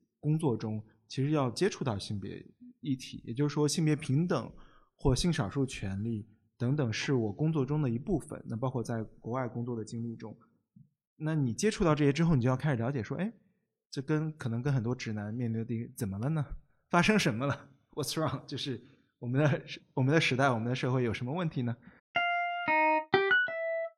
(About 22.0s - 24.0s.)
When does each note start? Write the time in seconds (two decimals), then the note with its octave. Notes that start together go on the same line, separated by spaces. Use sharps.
22.16 F5
22.68 D#4
23.14 G4
23.31 F#6
23.48 E5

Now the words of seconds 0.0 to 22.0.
工作中，其实要接触到性别议题，也就是说性别平等或性少数权利。等等，是我工作中的一部分。那包括在国外工作的经历中，那你接触到这些之后，你就要开始了解，说，哎，这跟可能跟很多直男面对的怎么了呢？发生什么了？What's wrong？就是我们的我们的时代，我们的社会有什么问题呢？